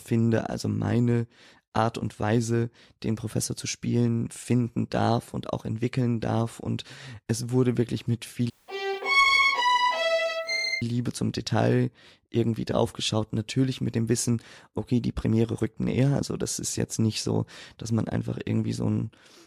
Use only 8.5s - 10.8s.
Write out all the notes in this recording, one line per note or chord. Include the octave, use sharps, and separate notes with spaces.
G4
C#6
B5
E5
C7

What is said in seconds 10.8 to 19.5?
Liebe zum Detail irgendwie draufgeschaut. Natürlich mit dem Wissen, okay, die Premiere rückt näher. Also das ist jetzt nicht so, dass man einfach irgendwie so ein